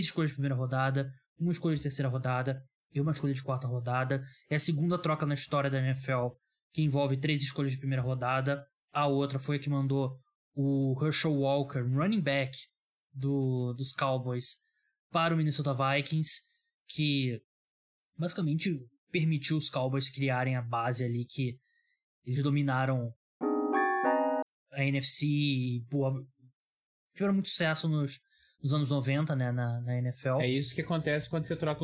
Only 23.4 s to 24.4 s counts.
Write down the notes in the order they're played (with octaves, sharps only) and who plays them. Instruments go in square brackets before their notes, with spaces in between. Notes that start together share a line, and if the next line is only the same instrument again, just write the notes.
[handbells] B3 C4 D4 D#4 G#4
F#4 G5 C#6 G#6 A6
C4 C#4 B4 D#5 G#5 A#5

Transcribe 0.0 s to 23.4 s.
escolhas de primeira rodada, uma escolha de terceira rodada e uma escolha de quarta rodada. É a segunda troca na história da NFL que envolve três escolhas de primeira rodada. A outra foi a que mandou o Herschel Walker, running back do, dos Cowboys, para o Minnesota Vikings, que basicamente permitiu os Cowboys criarem a base ali que eles dominaram